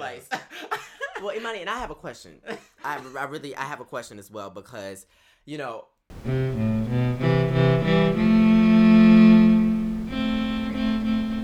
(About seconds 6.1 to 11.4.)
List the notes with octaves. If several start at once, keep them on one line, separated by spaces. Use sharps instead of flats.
C3
A2
B2
C3 E3
C3 E3
E3 G3
F3 A3
A3 C4
A3 C4
A3 C4